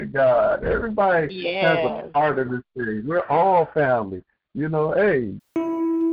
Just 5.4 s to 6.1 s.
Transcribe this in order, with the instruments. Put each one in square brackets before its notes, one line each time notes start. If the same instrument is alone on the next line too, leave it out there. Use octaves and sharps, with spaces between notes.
[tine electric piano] E4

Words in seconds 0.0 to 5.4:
God. Everybody has a part of this thing. We're all family. You know, hey,